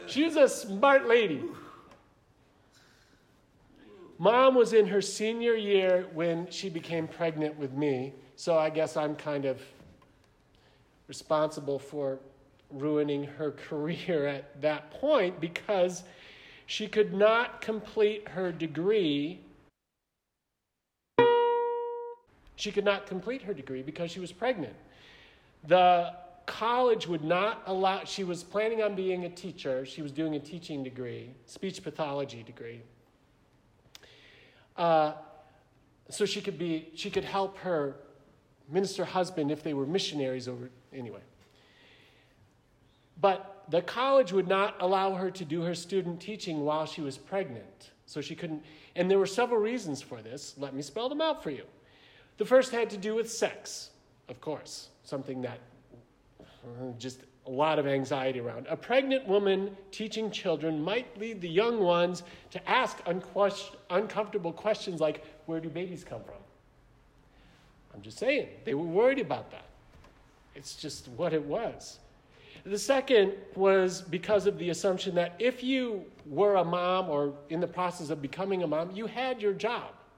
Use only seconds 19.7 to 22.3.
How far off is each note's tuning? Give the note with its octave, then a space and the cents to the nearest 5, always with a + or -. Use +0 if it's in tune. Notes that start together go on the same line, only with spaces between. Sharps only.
A#4 +35